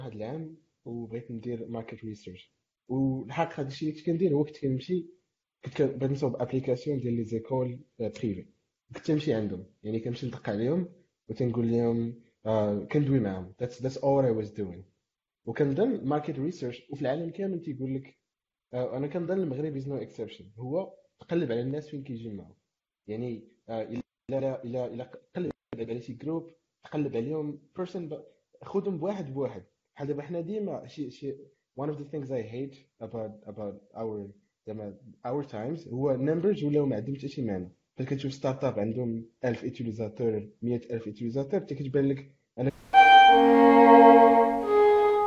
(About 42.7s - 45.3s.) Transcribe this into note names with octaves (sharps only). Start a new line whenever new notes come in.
G5
A#3 C#4
G#4